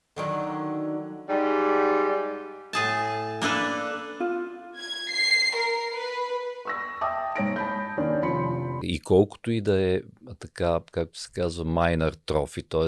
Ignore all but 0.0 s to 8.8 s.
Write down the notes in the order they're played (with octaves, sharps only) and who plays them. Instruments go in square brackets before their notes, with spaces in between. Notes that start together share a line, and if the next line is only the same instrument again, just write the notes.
[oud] D3 D#3 F#3
[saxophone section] G#2 G3 D#4 G4
[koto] A2 G#4 A5
A#3 D4 A4 B4
[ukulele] F4
[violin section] G#6
C7
A#4
B4
[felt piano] C#6 E6 A#6
E5 G5 A5 D6 D#6
G#2 C#5 A#6 D7
A5 B5 G6
D#2 D#3 C#4 D4
F1 F3 B5 C6 C#7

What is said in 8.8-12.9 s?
И колкото и да е така, както се казва, майнер трофи, т.е.